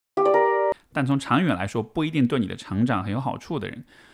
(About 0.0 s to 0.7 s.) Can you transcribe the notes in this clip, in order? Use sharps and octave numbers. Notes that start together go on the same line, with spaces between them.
G4
D5
A#4